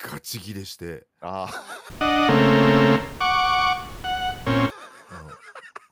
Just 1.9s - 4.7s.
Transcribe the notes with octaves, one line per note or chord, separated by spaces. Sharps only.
D4 D#5 F#5
C#3 A3 A#3 C4
F#5 C#6 D6
F#5
A#2 C4 C#4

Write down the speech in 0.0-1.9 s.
ガチギレして、あ